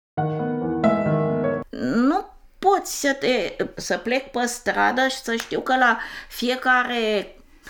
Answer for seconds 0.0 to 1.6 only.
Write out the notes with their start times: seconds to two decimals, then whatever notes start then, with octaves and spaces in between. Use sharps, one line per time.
0.17 D#3 F#5
0.39 B3
0.62 E2
0.83 G#3 E5
1.06 D#3
1.28 B3
1.44 C#5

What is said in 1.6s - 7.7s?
nu poți să, te, să plec pe stradă și să știu că la fiecare